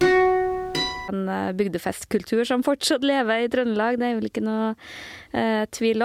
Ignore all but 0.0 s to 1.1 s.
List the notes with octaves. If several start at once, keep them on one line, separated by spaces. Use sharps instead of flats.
F#4
B5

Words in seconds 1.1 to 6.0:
en uh, bygdefestkultur som fortsatt lever i Trøndelag, det er vel ikke noe tvil